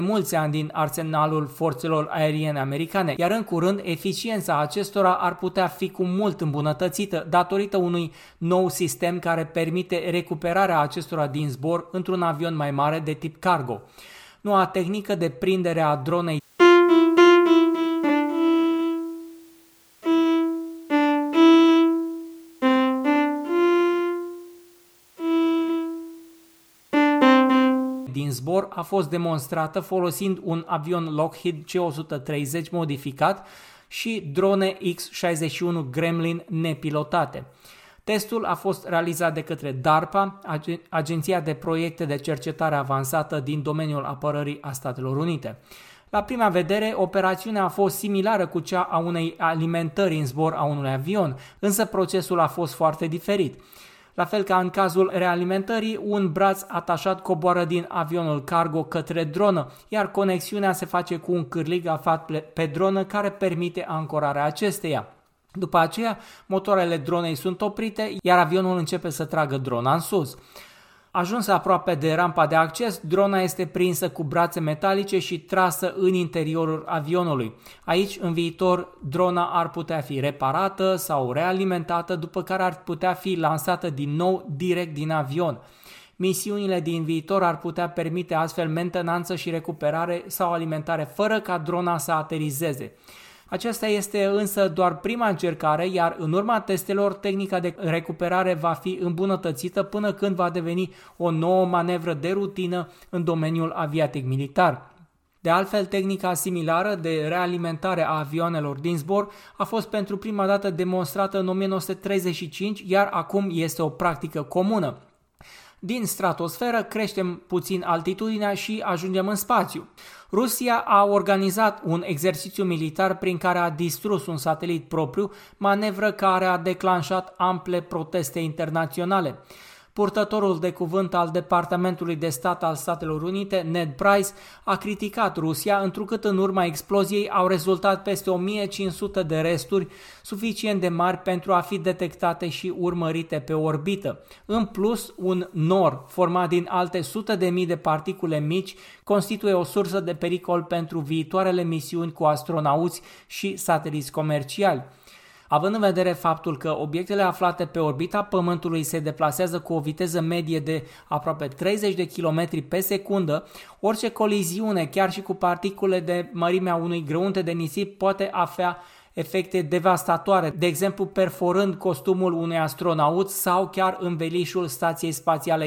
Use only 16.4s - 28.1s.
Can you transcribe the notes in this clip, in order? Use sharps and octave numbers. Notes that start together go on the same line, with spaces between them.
F4
E4
F4
E4
E4
D4
E4
E4
D4
E4
C4
D4
F4
E4
D4
C4
C4